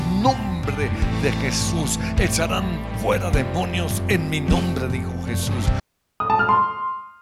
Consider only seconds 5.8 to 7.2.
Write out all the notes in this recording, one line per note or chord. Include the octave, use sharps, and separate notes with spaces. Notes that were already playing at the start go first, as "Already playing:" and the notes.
D#6
A5
F6
C6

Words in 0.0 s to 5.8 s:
nombre de Jesús. Echarán fuera demonios en mi nombre, dijo Jesús.